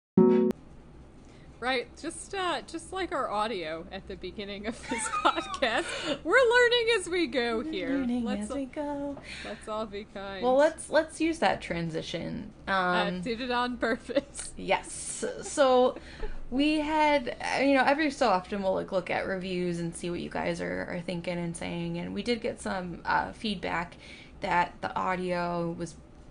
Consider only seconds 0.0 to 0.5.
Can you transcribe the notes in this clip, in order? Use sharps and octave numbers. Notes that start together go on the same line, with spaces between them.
F#3 A3 B3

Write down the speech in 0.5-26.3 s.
Right, just uh, just like our audio at the beginning of this podcast, we're learning as we go here. Learning let's as we go. let's all be kind. Well, let's let's use that transition. I Um did it on purpose. Yes. So we had, you know, every so often we'll like look at reviews and see what you guys are, are thinking and saying. And we did get some uh, feedback that the audio was,